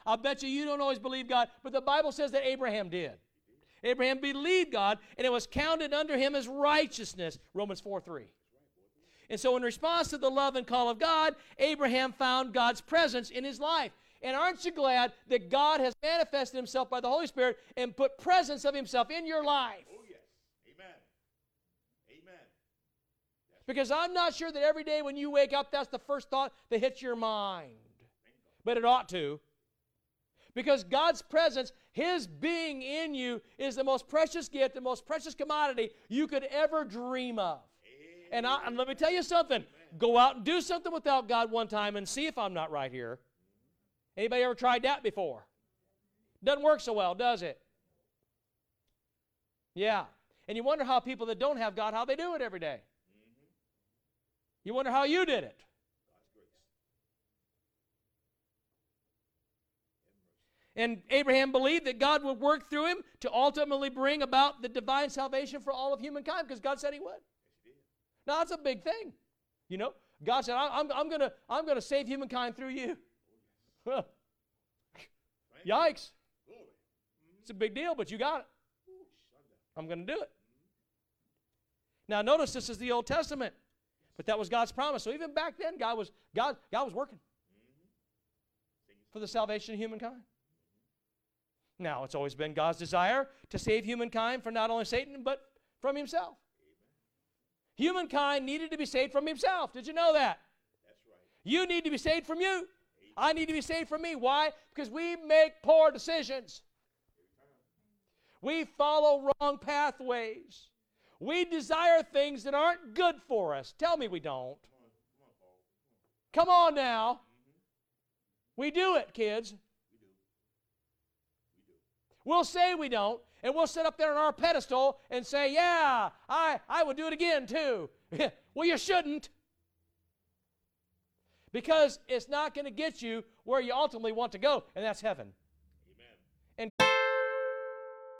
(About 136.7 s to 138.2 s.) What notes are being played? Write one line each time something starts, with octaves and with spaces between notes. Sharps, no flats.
A4 C5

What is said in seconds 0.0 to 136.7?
I'll bet you you don't always believe God. But the Bible says that Abraham did. Abraham believed God, and it was counted under him as righteousness. Romans 4 3. And so, in response to the love and call of God, Abraham found God's presence in his life. And aren't you glad that God has manifested himself by the Holy Spirit and put presence of himself in your life? Oh, yes. Amen. Amen. Because I'm not sure that every day when you wake up, that's the first thought that hits your mind. But it ought to. Because God's presence, His being in you, is the most precious gift, the most precious commodity you could ever dream of. And, I, and let me tell you something. Go out and do something without God one time and see if I'm not right here. Anybody ever tried that before? Doesn't work so well, does it? Yeah. And you wonder how people that don't have God, how they do it every day. You wonder how you did it. And Abraham believed that God would work through him to ultimately bring about the divine salvation for all of humankind because God said he would. Now, that's a big thing. You know, God said, I'm, I'm going to I'm gonna save humankind through you. Yikes. It's a big deal, but you got it. I'm going to do it. Now notice this is the Old Testament, but that was God's promise. So even back then, God was God God was working for the salvation of humankind. Now it's always been God's desire to save humankind from not only Satan but from himself. Humankind needed to be saved from himself. Did you know that? That's right. You need to be saved from you. I need to be saved from me. Why? Because we make poor decisions. We follow wrong pathways. We desire things that aren't good for us. Tell me we don't. Come on now. We do it, kids. We'll say we don't, and we'll sit up there on our pedestal and say, Yeah, I, I would do it again too. well, you shouldn't because it's not going to get you where you ultimately want to go, and that's heaven. Amen.